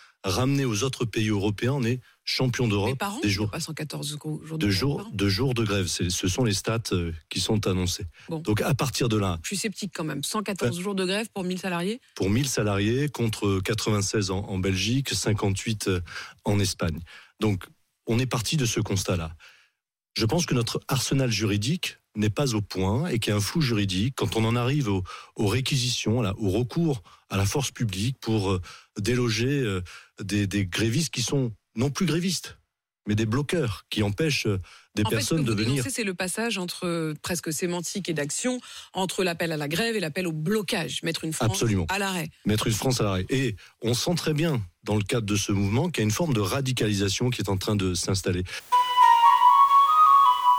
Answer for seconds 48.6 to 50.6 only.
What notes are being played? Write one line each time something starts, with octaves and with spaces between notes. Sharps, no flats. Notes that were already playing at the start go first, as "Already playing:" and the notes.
B5
A#5
C#6
B5
C#6
C#6
D#6
C#6
B5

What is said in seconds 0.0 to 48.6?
ramené aux autres pays européens, on est champion d'Europe par an, des jours pas 114 jours de, de jours an. de jours de grève. Ce sont les stats euh, qui sont annoncées. Bon. Donc à partir de là, Je suis sceptique quand même. 114 jours de grève pour 1000 salariés. pour 1000 salariés contre 96 en, en Belgique, 58 euh, en Espagne. Donc on est parti de ce constat-là. Je pense que notre arsenal juridique n'est pas au point et qu'il y a un flou juridique quand on en arrive aux, aux réquisitions, là, au recours à la force publique pour euh, déloger euh, des, des grévistes qui sont non plus grévistes, mais des bloqueurs qui empêchent euh, des en fait, ce que personnes de vous venir. c'est le passage entre presque sémantique et d'action entre l'appel à la grève et l'appel au blocage, mettre une France Absolument. à l'arrêt. mettre une France à l'arrêt. Et on sent très bien, dans le cadre de ce mouvement, qu'il y a une forme de radicalisation qui est en train de s'installer.